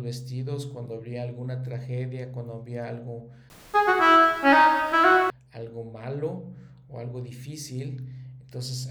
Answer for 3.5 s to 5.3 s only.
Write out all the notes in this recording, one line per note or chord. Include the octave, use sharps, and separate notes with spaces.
G#4
F#4
E4
C#4
D#4
E4
F#4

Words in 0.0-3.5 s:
vestidos cuando había alguna tragedia, cuando había algo,